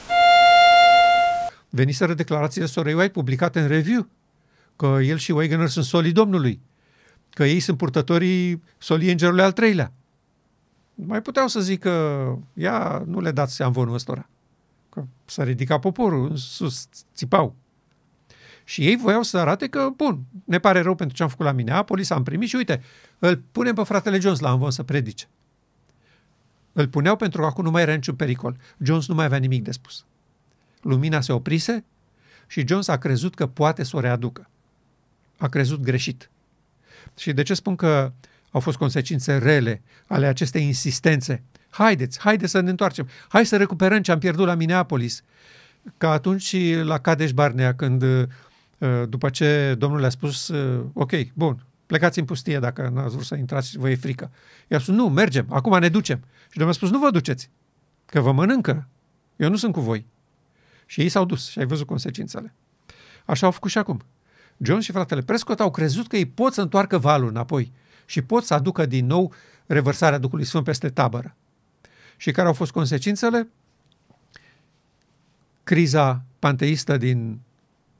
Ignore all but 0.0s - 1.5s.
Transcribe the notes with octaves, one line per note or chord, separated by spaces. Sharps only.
F5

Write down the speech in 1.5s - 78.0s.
veniseră declarațiile Sorei White publicate în review, că el și Wegener sunt solii Domnului, că ei sunt purtătorii solii îngerului al treilea mai puteau să zică, ia, nu le dați amvonul ăstora. Că s-a ridicat poporul în sus, țipau. Și ei voiau să arate că, bun, ne pare rău pentru ce am făcut la Minneapolis, am primit și uite, îl punem pe fratele Jones la amvon să predice. Îl puneau pentru că acum nu mai era niciun pericol. Jones nu mai avea nimic de spus. Lumina se oprise și Jones a crezut că poate să o readucă. A crezut greșit. Și de ce spun că au fost consecințe rele ale acestei insistențe. Haideți, haideți să ne întoarcem. Hai să recuperăm ce am pierdut la Minneapolis. Ca atunci și la Cadeș Barnea, când uh, după ce Domnul le-a spus, uh, ok, bun, plecați în pustie dacă n-ați vrut să intrați și vă e frică. I-a spus, nu, mergem, acum ne ducem. Și Domnul a spus, nu vă duceți, că vă mănâncă. Eu nu sunt cu voi. Și ei s-au dus și ai văzut consecințele. Așa au făcut și acum. John și fratele Prescott au crezut că ei pot să întoarcă valul înapoi și pot să aducă din nou revărsarea Duhului Sfânt peste tabără. Și care au fost consecințele? Criza panteistă din uh,